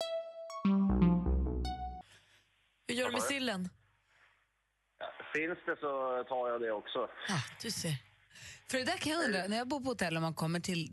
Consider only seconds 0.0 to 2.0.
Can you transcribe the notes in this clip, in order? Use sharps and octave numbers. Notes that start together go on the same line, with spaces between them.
E5
C#6
G3
B1
F3
C2
B1
F#5